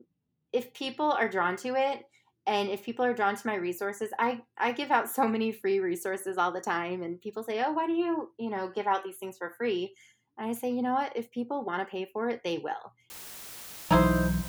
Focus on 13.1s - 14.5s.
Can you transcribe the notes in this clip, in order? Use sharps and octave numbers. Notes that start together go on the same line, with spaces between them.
B1 E3 F#3 D#4 E4 C5